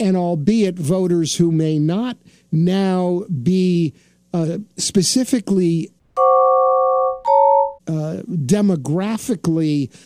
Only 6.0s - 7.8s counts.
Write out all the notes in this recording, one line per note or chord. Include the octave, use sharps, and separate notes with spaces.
C5 F#5 C#6 D6
C#5 A5 A#5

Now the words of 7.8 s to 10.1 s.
uh, demographically